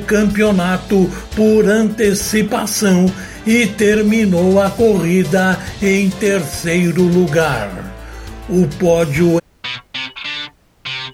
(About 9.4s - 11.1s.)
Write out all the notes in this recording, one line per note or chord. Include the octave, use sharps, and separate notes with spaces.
B2
C3
D3
C3